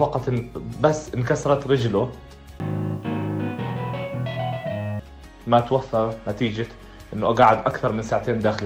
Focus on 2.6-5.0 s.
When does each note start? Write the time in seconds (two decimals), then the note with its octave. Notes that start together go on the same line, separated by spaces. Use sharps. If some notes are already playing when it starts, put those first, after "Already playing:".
Already playing: G#2 D#3 F#3
3.05 G#2 D#3 F#3 A#3
3.40 B3
3.58 E2 B2 F#3 A#4
3.76 B4
3.93 C#5
4.13 E2 B2
4.26 E5
4.39 F#5
4.53 E5
4.65 G#2 E3 D#5